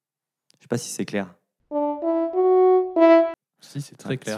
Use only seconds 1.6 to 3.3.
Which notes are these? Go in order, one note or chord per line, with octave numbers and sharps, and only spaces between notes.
D4
E4
F#4
E4